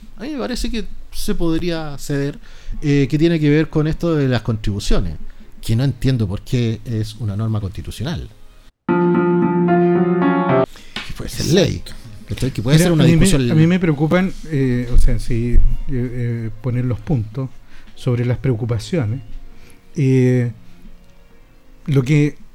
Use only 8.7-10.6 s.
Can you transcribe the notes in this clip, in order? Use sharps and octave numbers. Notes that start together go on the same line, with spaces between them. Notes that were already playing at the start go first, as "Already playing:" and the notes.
F3
F3
F3
F4
F#3
C#4
C3